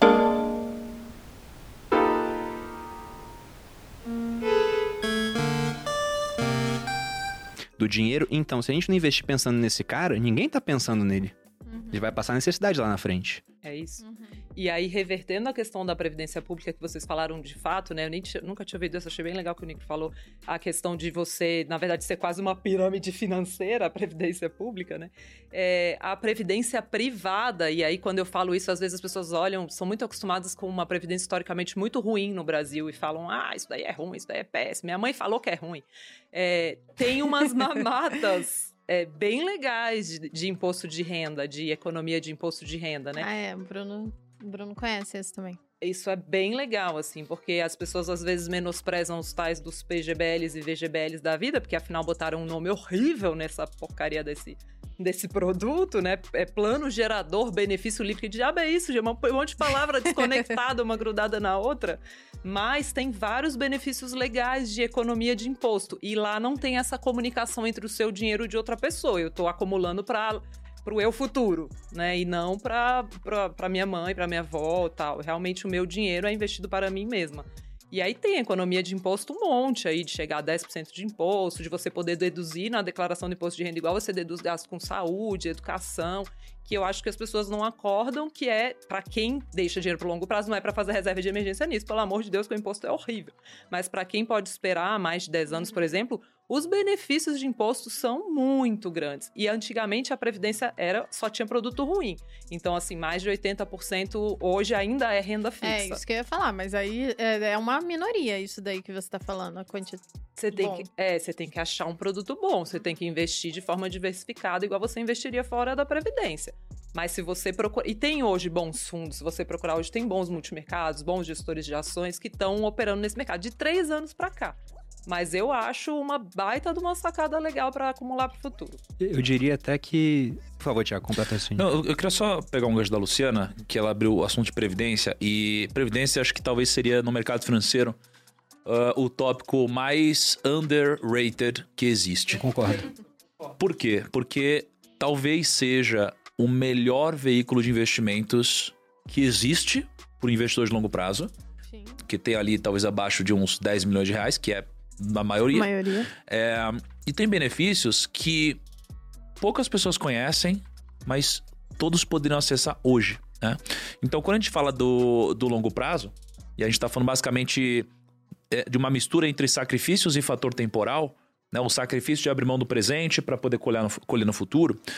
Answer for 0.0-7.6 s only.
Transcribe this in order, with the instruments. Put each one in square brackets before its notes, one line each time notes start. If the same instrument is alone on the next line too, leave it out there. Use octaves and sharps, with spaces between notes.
[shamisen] G#3 A#3 D4
[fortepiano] A#3 D#4 F4 G4 A4 B4
[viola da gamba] A#3
G#4 A4 B4
[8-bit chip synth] A3 G#6
D3 A#3
D5
C3 A#3
G5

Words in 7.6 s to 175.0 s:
do dinheiro. Então, se a gente não investir pensando nesse cara, ninguém tá pensando nele. Ele vai passar necessidade lá na frente. É isso. E aí, revertendo a questão da Previdência Pública que vocês falaram de fato, né? Eu nem nunca tinha ouvido isso, achei bem legal que o Nico falou. A questão de você, na verdade, ser quase uma pirâmide financeira, a Previdência Pública, né? É, a Previdência Privada, e aí quando eu falo isso, às vezes as pessoas olham, são muito acostumadas com uma Previdência historicamente muito ruim no Brasil e falam, ah, isso daí é ruim, isso daí é péssimo. Minha mãe falou que é ruim. É, tem umas mamatas. É, bem legais de, de imposto de renda, de economia de imposto de renda, né? Ah, é, Bruno, o Bruno conhece esse também. Isso é bem legal, assim, porque as pessoas às vezes menosprezam os tais dos PGBLs e VGBLs da vida, porque afinal botaram um nome horrível nessa porcaria desse, desse produto, né? É plano gerador, benefício livre. Que diabo é isso? Um monte de palavra desconectada, uma grudada na outra. Mas tem vários benefícios legais de economia de imposto. E lá não tem essa comunicação entre o seu dinheiro e de outra pessoa. Eu tô acumulando para pro eu futuro, né? E não pra, pra minha mãe, pra minha avó tal. Realmente o meu dinheiro é investido para mim mesma. E aí tem economia de imposto um monte aí, de chegar a 10% de imposto, de você poder deduzir na declaração do imposto de renda igual você deduz gastos com saúde, educação, que eu acho que as pessoas não acordam que é para quem deixa dinheiro pro longo prazo, não é para fazer reserva de emergência nisso, pelo amor de Deus, que o imposto é horrível. Mas para quem pode esperar mais de 10 anos, por exemplo, os benefícios de imposto são muito grandes. E antigamente a previdência era só tinha produto ruim. Então assim, mais de 80% hoje ainda é renda fixa. É isso que eu ia falar, mas aí é, é uma minoria isso daí que você tá falando, a quantidade. Você tem, Bom. que, é, você tem que achar um produto bom, você tem que investir de forma diversificada, igual você investiria fora da Previdência. Mas se você procurar. E tem hoje bons fundos, se você procurar hoje, tem bons multimercados, bons gestores de ações que estão operando nesse mercado de três anos para cá. Mas eu acho uma baita de uma sacada legal para acumular para o futuro. Eu diria até que. Por favor, Tiago, completa assim. Não, eu, eu queria só pegar um gancho da Luciana, que ela abriu o assunto de previdência. E previdência acho que talvez seria no mercado financeiro ah, o tópico mais underrated que existe. Eu concordo. Por quê? Porque talvez seja o melhor veículo de investimentos que existe para o investidor de longo prazo, Sim. que tem ali talvez abaixo de uns 10 milhões de reais, que é na maioria. maioria. É, e tem benefícios que poucas pessoas conhecem, mas todos poderiam acessar hoje. Né? Então, quando a gente fala do, do longo prazo, e a gente está falando basicamente é, de uma mistura entre sacrifícios e fator temporal, né? o sacrifício de abrir mão do presente para poder colher no, colher no futuro.